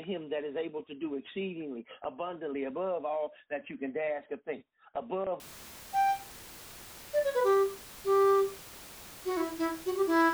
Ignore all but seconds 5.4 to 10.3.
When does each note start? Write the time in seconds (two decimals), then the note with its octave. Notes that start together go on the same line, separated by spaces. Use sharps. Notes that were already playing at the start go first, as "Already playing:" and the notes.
5.93 G5
7.13 D5
7.24 C#5
7.35 B4
7.44 G4
8.05 G4
9.25 F#4
9.37 E4
9.58 E4
9.86 F#4
9.97 G4
10.07 E4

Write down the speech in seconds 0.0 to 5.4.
him that is able to do exceedingly abundantly above all that you can ask or think, above